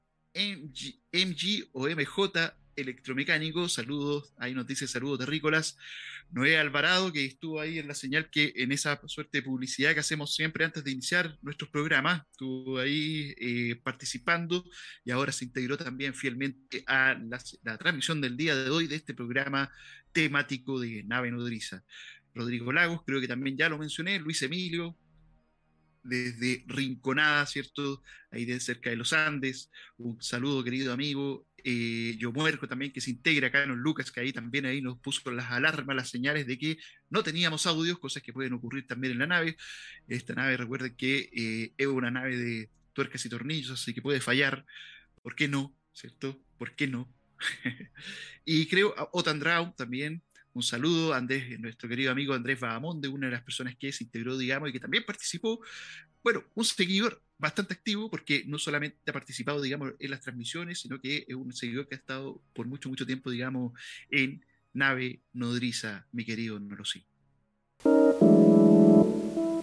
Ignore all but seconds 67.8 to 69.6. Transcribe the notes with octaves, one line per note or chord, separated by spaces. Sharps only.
C#4 D#4 A#4
E3 F#3 G#3 A3 D4 E4
E4